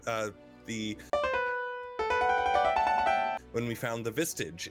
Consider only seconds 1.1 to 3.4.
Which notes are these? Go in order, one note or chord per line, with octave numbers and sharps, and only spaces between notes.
D5
C5
B4
A4
B4
F#5
G5
F#5
G5
D5 F#5
E5 G5
F#5 A5
F#5 A5
F#5 A5
E5 G5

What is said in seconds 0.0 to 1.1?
uh, the